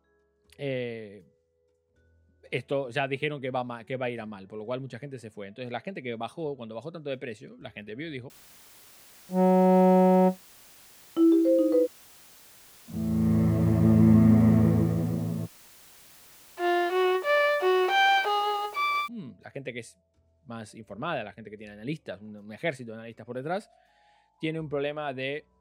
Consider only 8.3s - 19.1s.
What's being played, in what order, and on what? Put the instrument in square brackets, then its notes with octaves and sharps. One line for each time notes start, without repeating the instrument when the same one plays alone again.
[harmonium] F#3
[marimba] E4
G4
C5
D#4
B4
[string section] E2 A2
[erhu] F4
F#4
D5
F#4
G5
G#4
D6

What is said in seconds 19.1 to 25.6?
mm, la gente que es más informada, la gente que tiene analistas, un, ejército de analistas por detrás, tiene un problema de,